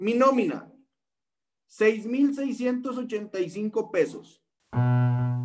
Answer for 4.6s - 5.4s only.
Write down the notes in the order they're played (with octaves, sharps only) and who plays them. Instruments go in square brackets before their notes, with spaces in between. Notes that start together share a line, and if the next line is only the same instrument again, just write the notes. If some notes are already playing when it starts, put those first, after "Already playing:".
[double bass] B2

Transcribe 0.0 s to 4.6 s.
Mi nómina, 6,685 pesos